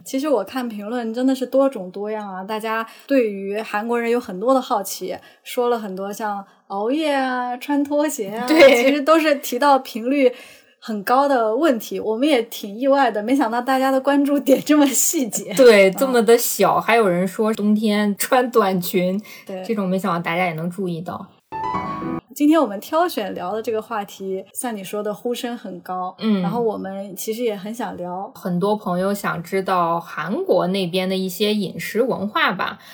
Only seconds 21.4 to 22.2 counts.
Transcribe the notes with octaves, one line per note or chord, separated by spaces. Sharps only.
A5
B5
G#1 C#6
E3 B3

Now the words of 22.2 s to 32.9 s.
今天我们挑选聊的这个话题，像你说的呼声很高，嗯，然后我们其实也很想聊，很多朋友想知道韩国那边的一些饮食文化吧。